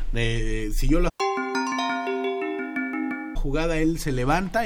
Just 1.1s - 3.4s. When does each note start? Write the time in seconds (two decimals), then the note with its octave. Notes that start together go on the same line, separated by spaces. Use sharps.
1.20 G4 G5 C6
1.37 C4
1.55 C4 A#5
1.67 C6
1.72 C4
1.79 F5 A#5
1.89 C4
2.07 G4
2.24 G4
2.42 D#4
2.59 C4
2.76 C4
2.93 D#4
3.11 C4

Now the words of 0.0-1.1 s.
eh, siguió la